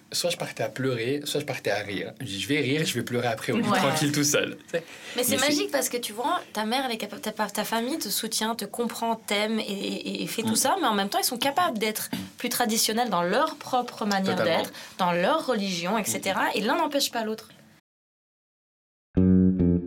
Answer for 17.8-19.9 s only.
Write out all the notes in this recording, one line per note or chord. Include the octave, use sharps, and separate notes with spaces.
F#2
F2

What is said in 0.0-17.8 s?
Soit je partais à pleurer, soit je partais à rire. Je dis, je vais rire je vais pleurer après au Ouais. tranquille tout seul. Mais c'est Mais c'est- magique parce que tu vois, ta mère, elle est capable, ta, ta famille te soutient, te comprend, t'aime et, et- et fait Mm. tout ça, mais en même temps, ils sont capables d'être plus traditionnels dans leur propre manière d'être, dans leur religion, etc. Et l'un n'empêche pas l'autre.